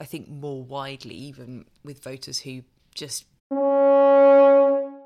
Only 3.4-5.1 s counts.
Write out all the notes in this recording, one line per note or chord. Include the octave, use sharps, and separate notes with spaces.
C#4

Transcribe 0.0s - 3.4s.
think more widely, even with voters who just